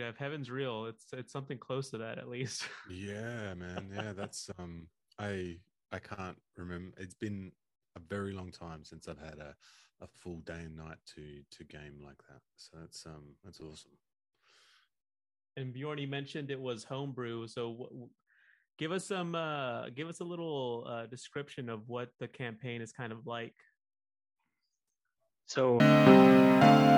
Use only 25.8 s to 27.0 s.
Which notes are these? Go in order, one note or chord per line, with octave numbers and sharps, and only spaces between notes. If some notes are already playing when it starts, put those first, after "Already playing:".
Already playing: D3 A3 C4 D#5
C3 G3 C4
D3 A3 C4 F5